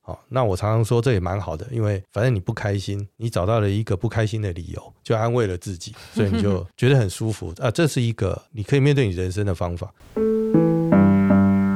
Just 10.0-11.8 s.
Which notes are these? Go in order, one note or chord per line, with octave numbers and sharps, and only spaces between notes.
A3
E3
G2
G2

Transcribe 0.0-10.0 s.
那我常常说这也蛮好的，因为反正你不开心，你找到了一个不开心的理由，就安慰了自己，所以你就 觉得很舒服啊。这是一个你可以面对你人生的方法。